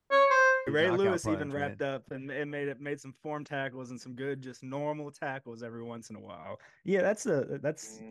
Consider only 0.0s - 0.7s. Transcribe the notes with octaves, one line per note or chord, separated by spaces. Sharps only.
C#5
C5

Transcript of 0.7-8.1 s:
Hey, Ray Lewis even wrapped man. up and, and made it made some form tackles and some good, just normal tackles every once in a while. Yeah, that's a that's mm-hmm.